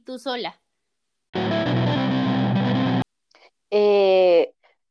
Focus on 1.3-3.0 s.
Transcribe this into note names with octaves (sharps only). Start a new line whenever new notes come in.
A2 F#3 F#4
E4
B2 F#3 D4
E4
D4
C3 G3 C4
C4
B2 G3
B2 G3
B3
C4
B2 F#3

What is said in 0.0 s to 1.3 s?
tú sola?